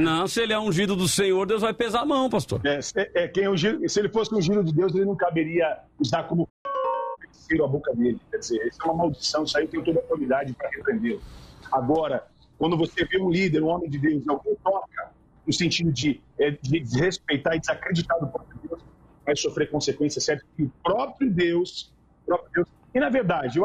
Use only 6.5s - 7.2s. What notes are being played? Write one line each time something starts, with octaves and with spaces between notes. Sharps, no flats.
C#5 C#6
C5 C6
A#4 A#5
C#5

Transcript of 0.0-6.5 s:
Não, se ele é ungido do Senhor, Deus vai pesar a mão, pastor. É, é, quem é ungido, se ele fosse ungido de Deus, ele não caberia usar como